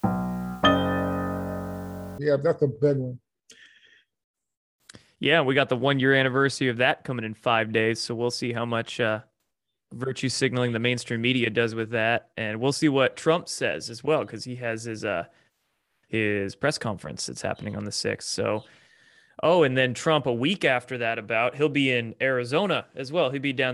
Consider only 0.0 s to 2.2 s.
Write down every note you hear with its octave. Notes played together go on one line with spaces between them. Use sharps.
B1
F#1 D5 D#5 D#6 A6 G7